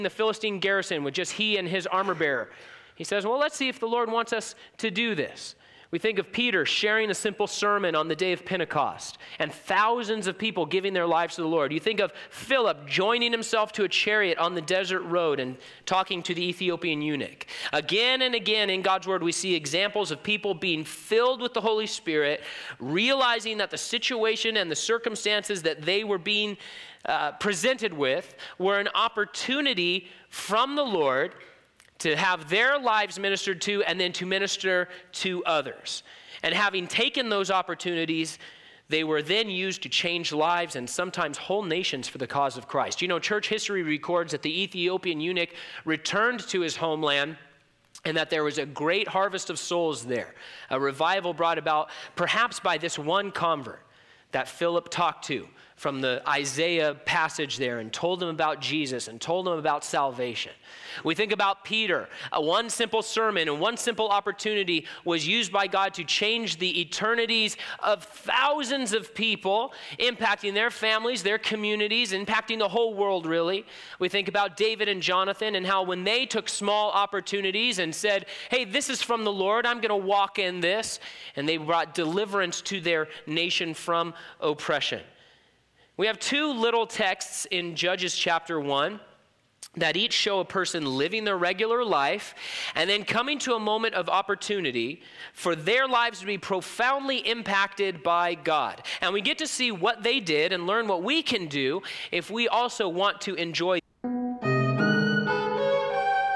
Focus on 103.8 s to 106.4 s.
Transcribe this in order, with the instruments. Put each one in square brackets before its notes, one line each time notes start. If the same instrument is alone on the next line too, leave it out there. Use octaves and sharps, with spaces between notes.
[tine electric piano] B3
[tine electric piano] C3 A3 [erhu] D#5
[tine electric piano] D3 D#3 G#3 [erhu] F#6
[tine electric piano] G#4 B4 [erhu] A4
[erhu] C#5
G5